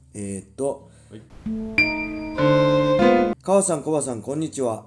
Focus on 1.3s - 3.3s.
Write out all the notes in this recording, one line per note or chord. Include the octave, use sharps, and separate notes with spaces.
A3
D#4 D7
D3 C5
G#3 A#3 B3 F4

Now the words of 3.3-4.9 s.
川さん、コバさん、こんにちは。